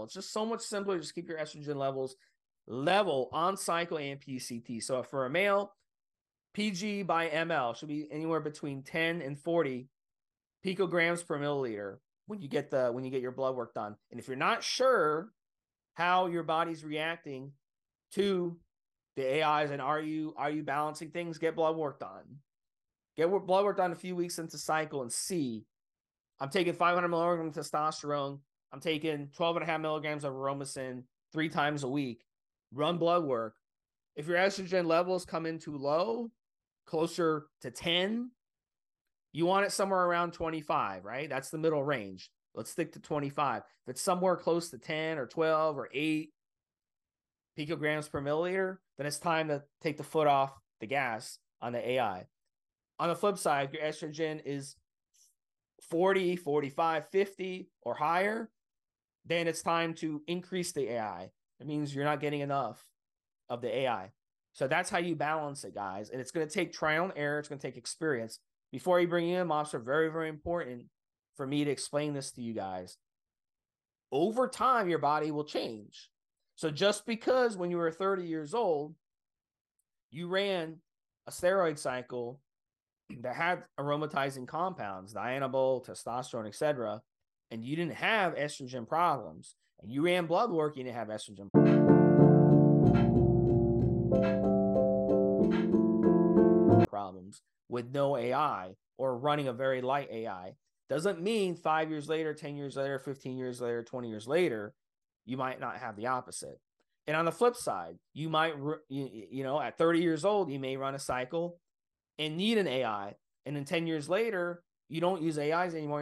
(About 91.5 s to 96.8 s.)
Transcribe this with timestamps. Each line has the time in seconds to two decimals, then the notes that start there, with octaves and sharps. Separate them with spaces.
91.54 D3 F3 A3 D4
91.86 D3 F3 A3 D4
92.18 D3 F3 A3 D4
92.50 D3 F3 A3 D4
92.82 C2 A#2 F3
93.14 C2 A#2 F3
93.47 C2 A#2 F3
93.78 C2 A#2 F3
94.11 G3 D4 G4 C5 E5
94.43 G3 D4 G4 C5 E5
94.75 G3 D4 G4 C5 E5
95.08 G3 D4 G4 C5 E5
95.39 F3 A3 E4
95.72 F3 A3 E4
96.03 F3 A3 E4
96.36 F3 A3 E4
96.68 A2 F3 A#3